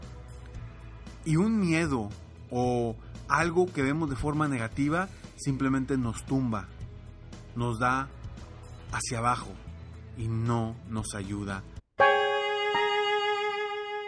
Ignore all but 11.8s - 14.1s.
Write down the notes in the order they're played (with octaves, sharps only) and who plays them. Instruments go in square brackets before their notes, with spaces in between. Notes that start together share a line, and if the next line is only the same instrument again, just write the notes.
[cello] G#4 [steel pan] C#5 G5 G#5
[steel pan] A#5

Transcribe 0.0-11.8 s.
Y un miedo o algo que vemos de forma negativa simplemente nos tumba, nos da hacia abajo y no nos ayuda